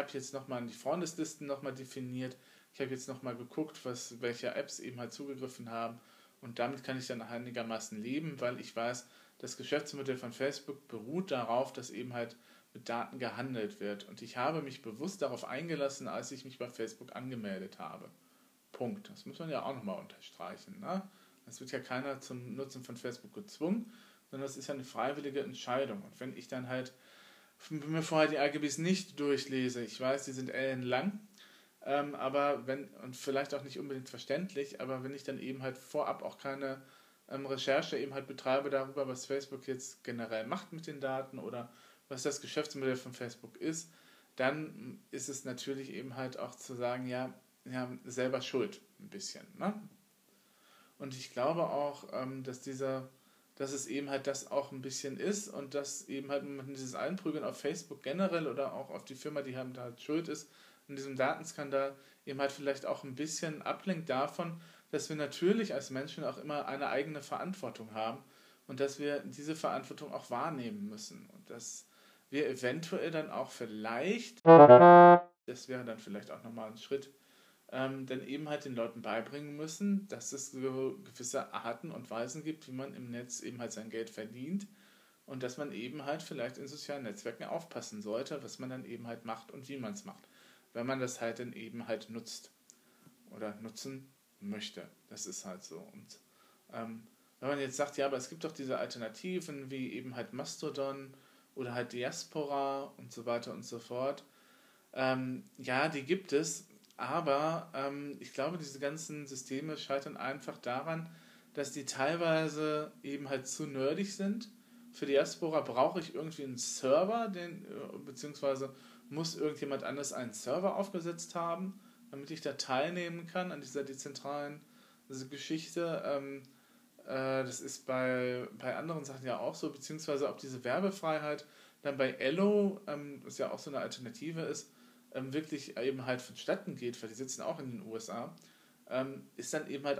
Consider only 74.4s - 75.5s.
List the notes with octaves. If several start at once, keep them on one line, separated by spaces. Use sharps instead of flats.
E3
D3
B2
F3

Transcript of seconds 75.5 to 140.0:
das wäre dann vielleicht auch nochmal ein Schritt, ähm, dann eben halt den Leuten beibringen müssen, dass es gewisse Arten und Weisen gibt, wie man im Netz eben halt sein Geld verdient und dass man eben halt vielleicht in sozialen Netzwerken aufpassen sollte, was man dann eben halt macht und wie man es macht, wenn man das halt dann eben halt nutzt oder nutzen möchte. Das ist halt so. Und ähm, wenn man jetzt sagt, ja, aber es gibt doch diese Alternativen wie eben halt Mastodon oder halt Diaspora und so weiter und so fort. Ähm, ja, die gibt es, aber ähm, ich glaube, diese ganzen Systeme scheitern einfach daran, dass die teilweise eben halt zu nerdig sind. Für Diaspora brauche ich irgendwie einen Server, den, äh, beziehungsweise muss irgendjemand anders einen Server aufgesetzt haben, damit ich da teilnehmen kann an dieser dezentralen also Geschichte. Ähm, äh, das ist bei, bei anderen Sachen ja auch so, beziehungsweise ob diese Werbefreiheit dann bei Ello, ähm, was ja auch so eine Alternative ist, ähm, wirklich eben halt vonstatten geht, weil die sitzen auch in den USA, ähm, ist dann eben halt